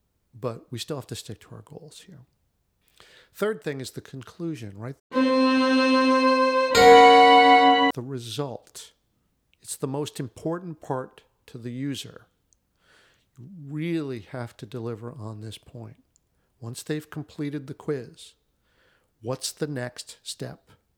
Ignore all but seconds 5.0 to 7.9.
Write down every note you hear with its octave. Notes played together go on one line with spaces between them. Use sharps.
C4 C5
C#4 A#4 F#5 B5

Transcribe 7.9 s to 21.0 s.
The result. It's the most important part to the user. You really have to deliver on this point. Once they've completed the quiz, what's the next step